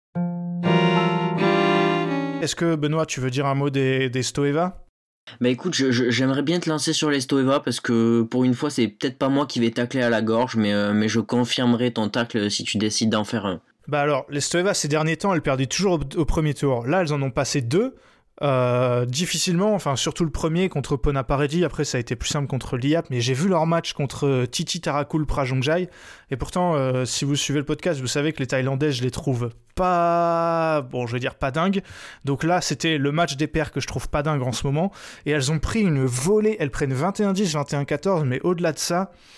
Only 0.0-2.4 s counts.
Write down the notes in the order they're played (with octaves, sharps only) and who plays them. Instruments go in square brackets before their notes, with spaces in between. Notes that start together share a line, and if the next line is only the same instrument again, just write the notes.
[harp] F3
[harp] E3 G3 C4 [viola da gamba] F#3 F4 A#4
[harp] A5 E6
[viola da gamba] E3 G3 F4 [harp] D4
[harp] C6
[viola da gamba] C#4